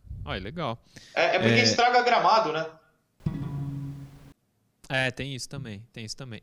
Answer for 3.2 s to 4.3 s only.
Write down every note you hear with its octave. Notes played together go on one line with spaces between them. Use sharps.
D#3
C#4
C#3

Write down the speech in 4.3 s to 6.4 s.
É, tem isso também, tem isso também.